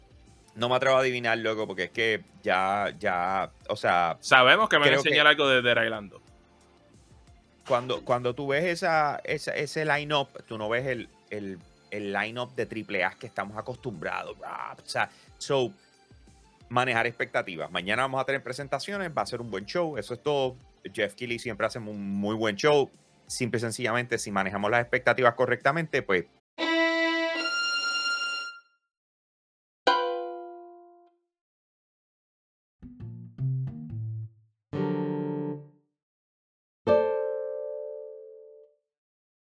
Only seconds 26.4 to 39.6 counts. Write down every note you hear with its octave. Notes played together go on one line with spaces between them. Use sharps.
E4
F6
F4 B4 F#5 G5
B3
A#2 F3
C3
D#3 A#3
A2
D3 F3 F#3 G4 A#4
A4 C5 D5